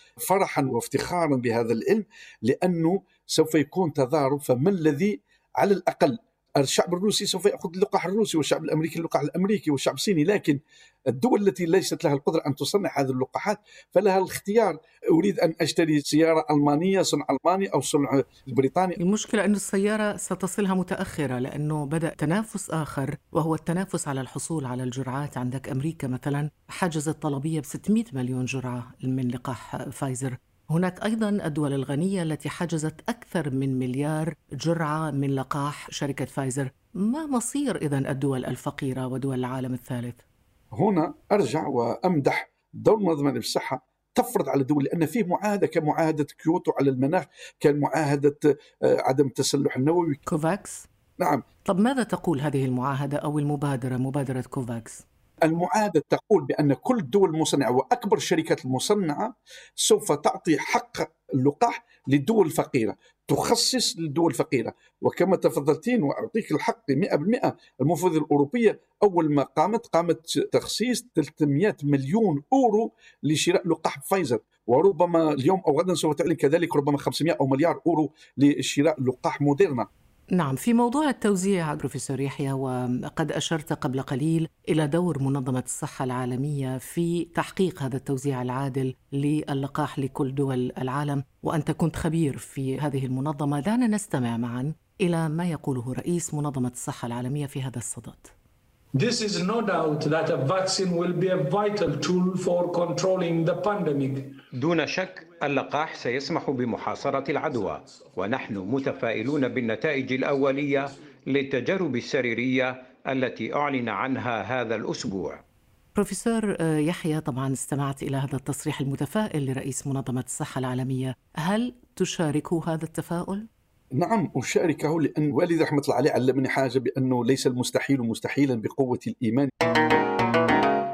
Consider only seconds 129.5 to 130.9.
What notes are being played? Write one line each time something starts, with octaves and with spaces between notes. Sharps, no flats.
A#2 E3
D#3
D#3 G#3 C#4 F#4 A#4
A#2 F#3
E3
D#3 G#3 C#4 F#4 A#4
C#3